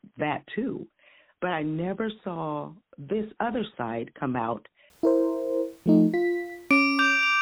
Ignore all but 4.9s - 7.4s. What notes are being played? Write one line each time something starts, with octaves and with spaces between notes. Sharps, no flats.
E4 A#4 C5
F3 A3 D#4
F4 B6
C#4 D6 D7
D6 G6 F7
F7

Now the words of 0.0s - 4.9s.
that too. But I never saw this other side come out